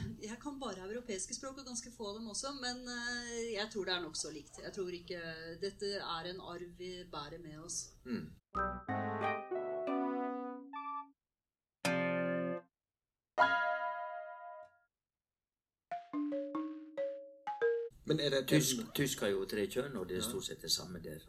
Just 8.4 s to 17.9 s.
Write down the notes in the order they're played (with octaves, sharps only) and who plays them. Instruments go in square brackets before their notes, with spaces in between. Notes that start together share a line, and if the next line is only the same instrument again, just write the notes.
[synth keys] B1 [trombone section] G3 [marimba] D#6 E6 G6
[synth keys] G#2 F#5 A#6 [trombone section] G#3 A3 [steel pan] C4
[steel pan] G4 D#5 G5
[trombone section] D2 B2 [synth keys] F#4 E5
[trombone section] B3 [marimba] C#4 [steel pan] D5
[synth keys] A5 D6
[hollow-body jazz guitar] F2 C3 [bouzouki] F3 [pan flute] D5
[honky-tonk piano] D#5 F5 B5 F6 G#6
[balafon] F5
D4
C#5
D#4
C#5
G#5
A#4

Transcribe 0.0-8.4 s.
jeg kan bare europeiske språk, og ganske få av dem også. Men eh, jeg tror det er nokså likt. Jeg tror ikke Dette er en arv vi bærer med oss. Mm.